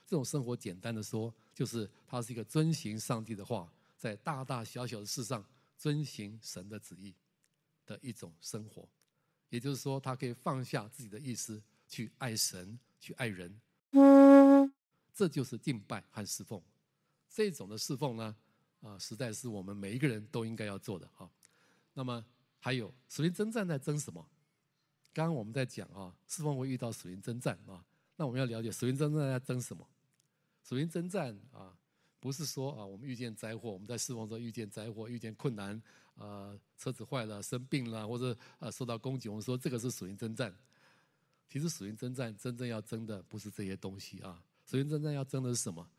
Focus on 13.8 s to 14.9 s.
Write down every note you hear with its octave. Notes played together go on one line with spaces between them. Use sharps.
C#4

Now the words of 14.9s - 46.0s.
这就是敬拜和侍奉。这种的侍奉呢，啊，实在是我们每一个人都应该要做的啊。那么还有属灵征战在争什么？刚刚我们在讲啊，侍奉会遇到属灵征战啊。那我们要了解属灵征战在争什么？属灵征战啊，不是说啊，我们遇见灾祸，我们在侍奉中遇见灾祸、遇见困难，啊，车子坏了、生病了，或者啊受到攻击，我们说这个是属灵征战。其实属灵征战真正要争的不是这些东西啊，属灵征战要争的是什么？